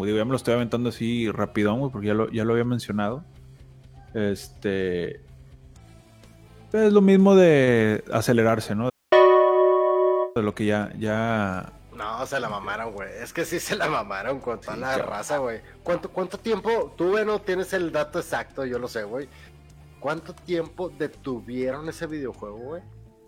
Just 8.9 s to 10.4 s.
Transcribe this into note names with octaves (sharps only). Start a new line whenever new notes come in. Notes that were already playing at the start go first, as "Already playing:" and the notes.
F#4 D5 D#5 B5 C#6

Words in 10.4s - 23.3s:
De lo que ya, ya no, se la mamaron, güey. Es que sí se la mamaron con toda la raza, güey. ¿Cuánto, ¿Cuánto tiempo? Tú, bueno, tienes el dato exacto, yo lo sé, güey. ¿Cuánto tiempo detuvieron ese videojuego, güey?